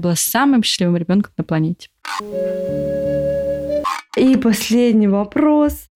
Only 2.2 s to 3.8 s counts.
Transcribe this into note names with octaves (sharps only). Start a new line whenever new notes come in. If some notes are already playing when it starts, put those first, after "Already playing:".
Already playing: G#3
F#3 C#5
D2
D2
D3
D5